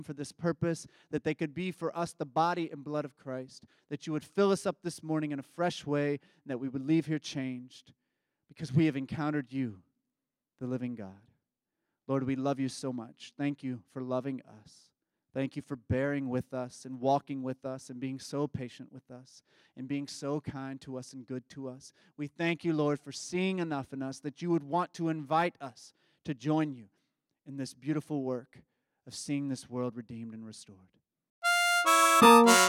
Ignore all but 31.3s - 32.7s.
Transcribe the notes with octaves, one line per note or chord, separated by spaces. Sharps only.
F5
E4 C#5 E6
A#3 A#4 A5 A#5 D6 D#6
F#3 F5 B5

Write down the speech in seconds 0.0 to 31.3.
for this purpose, that they could be for us the body and blood of Christ, that you would fill us up this morning in a fresh way, and that we would leave here changed because we have encountered you, the living God. Lord, we love you so much. Thank you for loving us. Thank you for bearing with us and walking with us and being so patient with us and being so kind to us and good to us. We thank you, Lord, for seeing enough in us that you would want to invite us to join you in this beautiful work of seeing this world redeemed and restored.